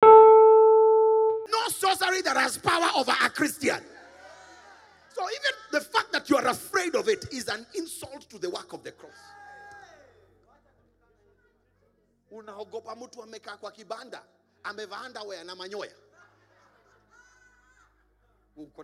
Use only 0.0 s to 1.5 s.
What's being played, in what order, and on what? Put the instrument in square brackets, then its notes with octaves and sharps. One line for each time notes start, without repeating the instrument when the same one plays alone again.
[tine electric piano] A4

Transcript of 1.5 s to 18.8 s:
no sorcery that has power over a Christian. So even the fact that you are afraid of it is an insult to the work of the cross. Unaogopa mtu amekaa kwa kibanda amevaa underwear na manyoya. Uko